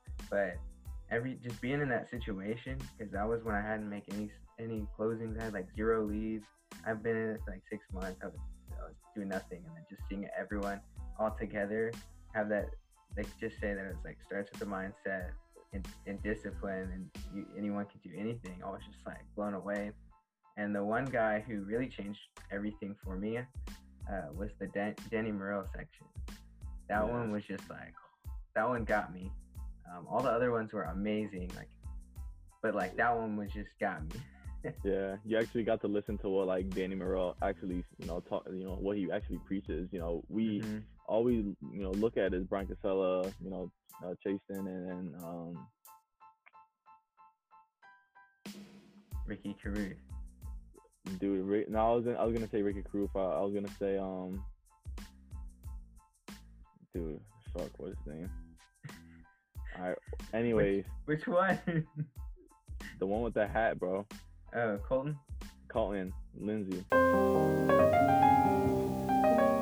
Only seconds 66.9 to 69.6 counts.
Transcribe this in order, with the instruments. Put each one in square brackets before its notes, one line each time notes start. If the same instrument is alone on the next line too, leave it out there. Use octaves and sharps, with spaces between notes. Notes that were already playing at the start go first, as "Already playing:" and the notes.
[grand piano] F2 C5
G3
D#3
F2
C#5
G1 D#5
F5
C#3
G5
F2 G#5
G3
C2
G3
C3 G5
D#5
A#3
C#5